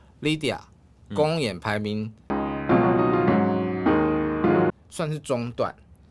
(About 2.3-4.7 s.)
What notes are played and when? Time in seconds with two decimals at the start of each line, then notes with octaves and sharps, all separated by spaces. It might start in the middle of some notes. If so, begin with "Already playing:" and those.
Already playing: C#2 C#3 G#3 D#4
2.69 C#2 B2 F3 F#3 F4
2.84 F#3 F#4
2.99 D#4 D#5
3.13 F3 F4
3.27 G#2 F#3 C#4
3.86 D#2 D#3 G#3 D#4
4.44 G#2 D#3 F3 G#3 F4
4.54 F#3 F#4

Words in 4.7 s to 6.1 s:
算是中段。